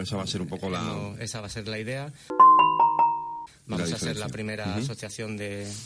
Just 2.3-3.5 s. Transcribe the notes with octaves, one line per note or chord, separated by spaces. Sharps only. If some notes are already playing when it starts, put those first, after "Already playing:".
Already playing: D#4 F#4 B4
C6
B5
A#5
A#5